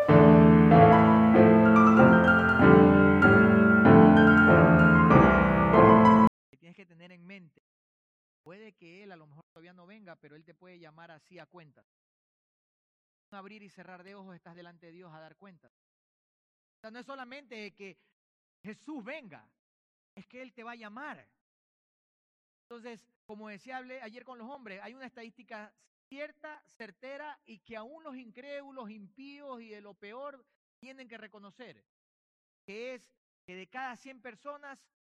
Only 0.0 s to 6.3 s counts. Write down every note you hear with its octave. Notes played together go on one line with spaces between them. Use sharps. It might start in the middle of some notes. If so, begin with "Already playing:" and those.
Already playing: D5
E2 D3 A3
A2 E3 A3 F5
F5
B5
A2 F3 A3
F6
D6
E6
F2 C3 F3 F6
G6
G6
F6
F6
F6
F2 D3 G3
A2 G3 F6
F2 D3 A3
G6
F6
F6
E2 D3 F3 A3
F6
C6
C2 C3 E3 D6
A2 F3 A3 C6
C6
B5
B5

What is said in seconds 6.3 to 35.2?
que tienes que tener en mente. Puede que Él a lo mejor todavía no venga, pero Él te puede llamar así a cuenta. Abrir y cerrar de ojos estás delante de Dios a dar cuenta. O sea, no es solamente que Jesús venga, es que Él te va a llamar. Entonces, como decía ayer con los hombres, hay una estadística cierta, certera y que aún los incrédulos, impíos y de lo peor tienen que reconocer, que es que de cada 100 personas,